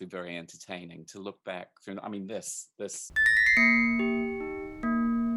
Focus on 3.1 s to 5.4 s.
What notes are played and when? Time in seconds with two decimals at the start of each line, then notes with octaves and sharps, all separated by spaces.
3.16 A6
3.26 A#6
3.37 B6
3.46 C7
3.57 A#3 C#7
3.99 G4
4.40 D#4
4.83 A#3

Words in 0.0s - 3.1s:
be very entertaining to look back through. I mean, this this